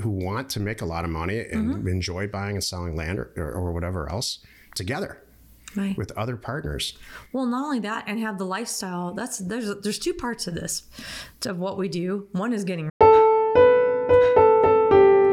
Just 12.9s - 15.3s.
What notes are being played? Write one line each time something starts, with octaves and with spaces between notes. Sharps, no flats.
A4
B4
B4
A4
A4
G4